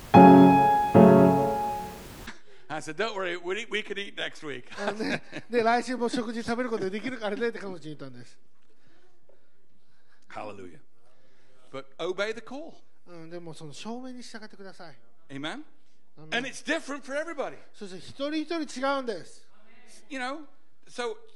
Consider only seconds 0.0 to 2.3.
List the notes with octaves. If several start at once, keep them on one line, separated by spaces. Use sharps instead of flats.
C#3 F#3 A3 C#4 G#5
C#3 F#3 A3 C#4